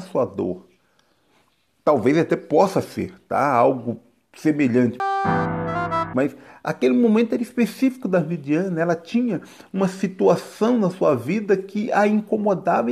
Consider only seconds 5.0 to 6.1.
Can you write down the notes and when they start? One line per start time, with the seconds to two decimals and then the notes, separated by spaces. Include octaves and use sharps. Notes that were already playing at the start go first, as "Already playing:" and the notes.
Already playing: G4 G5
5.25 A1 G2 E3 B3
5.67 E5
5.74 F4 F5
5.91 E4 E5